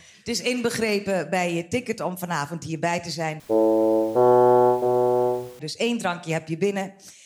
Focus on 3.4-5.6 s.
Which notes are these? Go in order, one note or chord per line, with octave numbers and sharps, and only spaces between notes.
A2
B2
B2